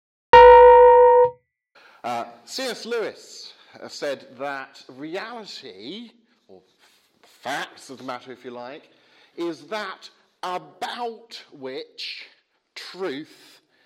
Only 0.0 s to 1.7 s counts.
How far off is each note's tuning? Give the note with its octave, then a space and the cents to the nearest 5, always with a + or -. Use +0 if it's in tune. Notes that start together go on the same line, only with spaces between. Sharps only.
B4 +0 A#5 +0